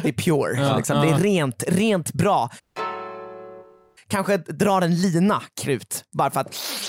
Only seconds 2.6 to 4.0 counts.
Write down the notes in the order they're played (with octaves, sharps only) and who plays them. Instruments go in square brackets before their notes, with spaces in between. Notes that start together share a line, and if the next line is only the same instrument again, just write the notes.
[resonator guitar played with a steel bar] A2 F#3 G#3 A4 A#5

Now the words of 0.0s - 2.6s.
det är pure. Ja, liksom. ja. Det är rent, rent bra.